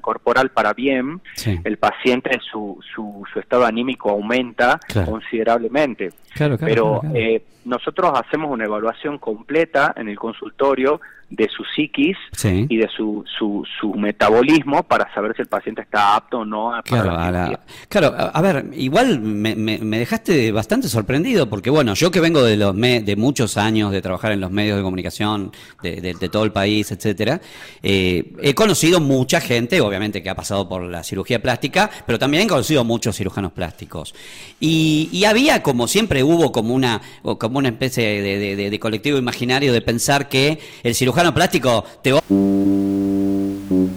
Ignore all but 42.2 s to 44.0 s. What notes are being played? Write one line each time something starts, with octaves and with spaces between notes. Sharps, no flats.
G2
G2
F#2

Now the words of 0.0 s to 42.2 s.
corporal para bien, Sí. el paciente su, su, su estado anímico aumenta Claro. considerablemente. Claro, claro, Pero eh, nosotros hacemos una evaluación completa en el consultorio de su psiquis Sí. y de su, su, su metabolismo para saber si el paciente está apto o no a Claro, la a, la- cirugía. claro, a ver, igual me, me- dejaste bastante sorprendido porque bueno, yo que vengo de los me- de muchos años de trabajar en los medios de comunicación de, de- de todo el país, etcétera, eh, he conocido mucha gente, obviamente que ha pasado por la cirugía plástica, pero también he conocido muchos cirujanos plásticos. Y, y había como siempre hubo como una como una especie de- de colectivo imaginario de pensar que el cirujano plástico te va